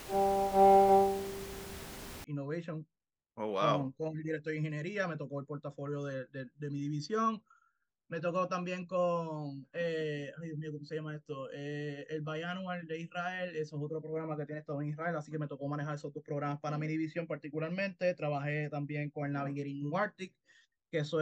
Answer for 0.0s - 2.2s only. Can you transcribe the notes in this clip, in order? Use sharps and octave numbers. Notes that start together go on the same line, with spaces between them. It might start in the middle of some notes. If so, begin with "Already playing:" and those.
G3
G3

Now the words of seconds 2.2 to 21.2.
Innovation, Oh, con, wow. con el director de ingeniería, me tocó el portafolio de, de, de mi división, me tocó también con, eh, ay Dios mío, ¿cómo se llama esto? Eh, el Bianual de Israel, eso es otro programa que tiene estado en Israel, así que me tocó manejar esos dos programas para mi división particularmente. Trabajé también con el Navigating Arctic, que eso